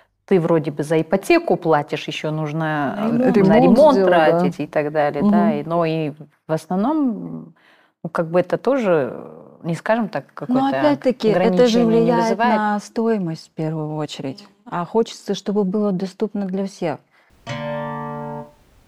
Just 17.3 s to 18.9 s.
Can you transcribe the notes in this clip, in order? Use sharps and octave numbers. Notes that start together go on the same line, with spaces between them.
D3 A#3